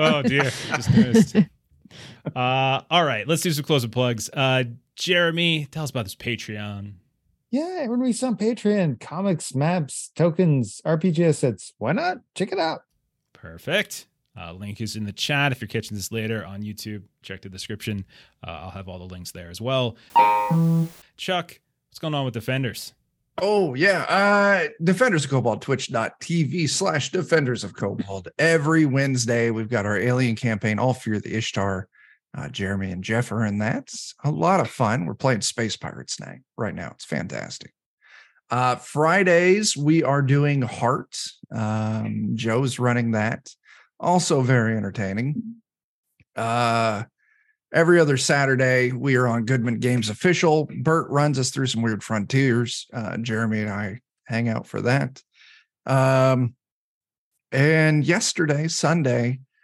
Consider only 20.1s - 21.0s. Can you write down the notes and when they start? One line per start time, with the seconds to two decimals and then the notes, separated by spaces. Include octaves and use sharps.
20.16 C5 G#5 A#5
20.50 E3